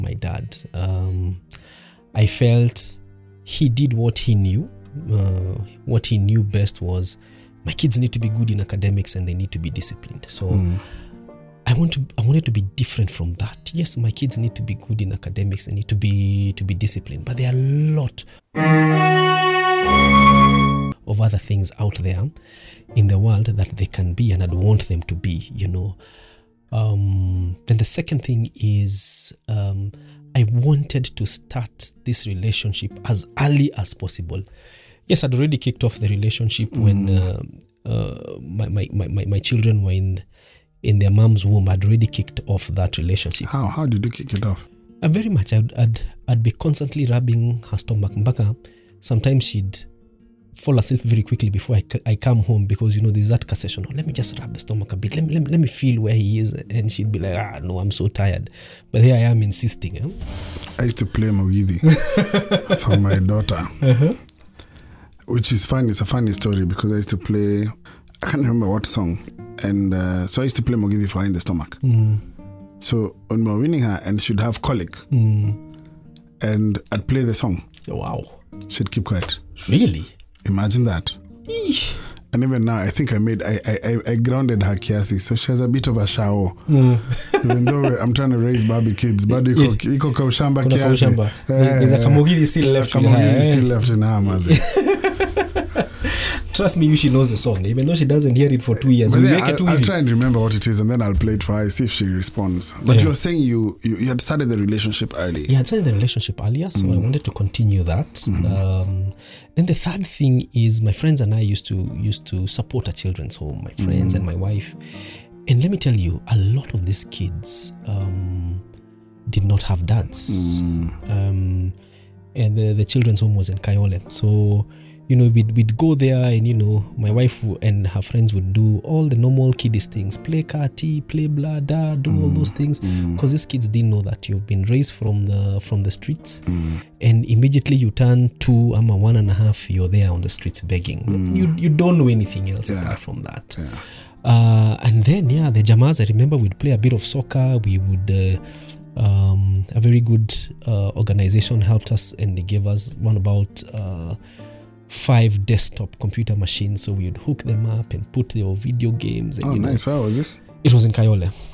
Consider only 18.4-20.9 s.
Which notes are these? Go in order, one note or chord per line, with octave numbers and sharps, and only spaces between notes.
D#3
F#4
C#2 C#6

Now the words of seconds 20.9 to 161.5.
of other things out there in the world that they can be and I'd want them to be, you know. Um, then the second thing is um, I wanted to start this relationship as early as possible. Yes, I'd already kicked off the relationship when uh, uh, my, my, my, my, my children were in in their mom's womb. I'd already kicked off that relationship. How? How did you kick it off? Uh, very much. I'd, I'd, I'd be constantly rubbing her stomach. Mbaka, sometimes she'd fall asleep very quickly before I, I come home because, you know, there's that concession. let me just rub the stomach a bit. Let me, let me, let me feel where he is. And she'd be like, ah, no, I'm so tired. But here I am insisting. Eh? I used to play mawidi for my daughter, which is fun. It's a funny story because I used to play. I can't remember what song, and uh, so I used to play mawidi for her in the stomach. So when we were winning her, and she'd have colic, and I'd play the song, Wow. she'd keep quiet. Really? Imagine that. Eesh. And even now, I think I made I I, I, grounded her kiasi, so she has a bit of a shower. Even though I'm trying to raise baby kids, bado iko iko kaushamba kiasi. kaushamba. Eh, There's a kamogiri still left in her, kamogiri eh? still left in her, mazi. Trust me, you she knows the song. Even though she doesn't hear it for two years. But we yeah, make it I'll, I'll try and remember what it is, and then I'll play it for her, see if she responds. But Yeah. you were saying you, you you had started the relationship early. yeah, I'd started the relationship earlier, so I wanted to continue that. Um, then the third thing is my friends and I used to used to support a children's home. My friends and my wife, and let me tell you, a lot of these kids um, did not have dads, um, and the, the children's home was in Kayole. So you know we'd, we'd go there and you know my wife and her friends would do all the normal kiddies things play kati play blada do all those things. because these kids didn't know that you've been raised from the from the streets. And immediately you turn two i'm a one and a half you're there on the streets begging. You you don't know anything else Yeah. apart from that. Yeah. uh, and then yeah the jamas i remember we'd play a bit of soccer. We would uh, um, a very good uh, organization helped us and they gave us one about uh, five desktop computer machines so we would hook them up and put their video games and Oh, you know nice. Where was this? it was in kayole